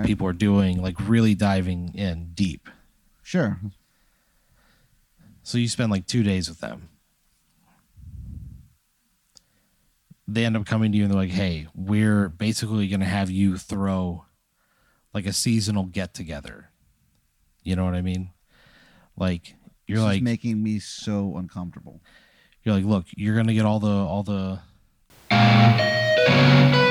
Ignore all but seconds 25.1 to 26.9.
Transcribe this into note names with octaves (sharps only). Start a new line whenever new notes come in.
A#2 G#3 F5
D#5
B4
C#3 F#3 B3 C#5
B4